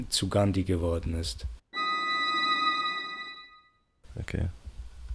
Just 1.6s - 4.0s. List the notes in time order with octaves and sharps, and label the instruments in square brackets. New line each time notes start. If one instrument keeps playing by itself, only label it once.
[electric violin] D#6 B6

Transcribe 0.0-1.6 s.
zu Gandhi geworden ist.